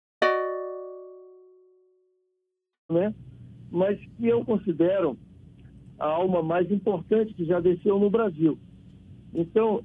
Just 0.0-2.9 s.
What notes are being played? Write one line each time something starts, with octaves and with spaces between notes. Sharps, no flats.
F#4 D5 D#5